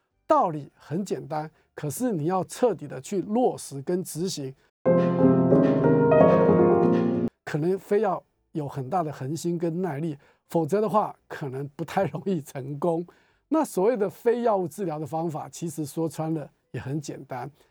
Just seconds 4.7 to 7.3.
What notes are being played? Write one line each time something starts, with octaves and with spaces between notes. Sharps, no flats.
C3 F3 G#3 C4 C5
C3 F3 G#3 C4
C3 D#3 G#3 C#4
C3 D#3 G#3 C#4 A#4
D#5
G#2 F3 C4 C#5
C5
A#4
G#2 F3 C4 G#4
F4
G4
A#2 F3 C4 G#4
A#2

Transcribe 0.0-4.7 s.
道理很简单，可是你要彻底的去落实跟执行，